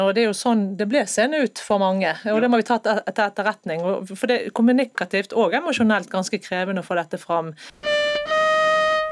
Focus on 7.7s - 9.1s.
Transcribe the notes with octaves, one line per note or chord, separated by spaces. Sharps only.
D5
D#5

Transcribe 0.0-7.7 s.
og Det er jo sånn det ble seende ut for mange. og Det må vi ta til etterretning. for Det er kommunikativt og emosjonelt ganske krevende å få dette fram.